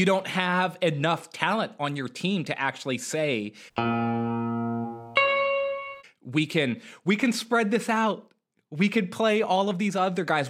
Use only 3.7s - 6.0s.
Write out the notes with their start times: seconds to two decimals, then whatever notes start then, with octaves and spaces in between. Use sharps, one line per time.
3.78 A#2
5.17 C#5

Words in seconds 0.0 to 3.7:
you don't have enough talent on your team to actually say